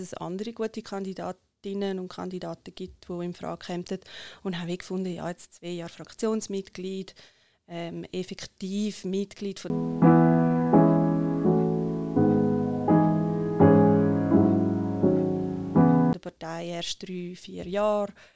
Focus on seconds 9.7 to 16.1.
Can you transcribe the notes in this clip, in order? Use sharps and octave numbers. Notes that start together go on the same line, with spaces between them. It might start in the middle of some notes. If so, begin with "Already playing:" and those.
Already playing: E3 G#3 B3
E3 B3 E4
E3 G#3 C#4 E4 G#4
E3 A3 C#4 F#4
G#2 D#3 G#3 B3
E3 G#3 D#4 G#4
G#2 E3 G#3 C#4 G#4
G#2 F#3 C#4 E4
D#3 F#3 C#4 F#4
C#3 E3 B3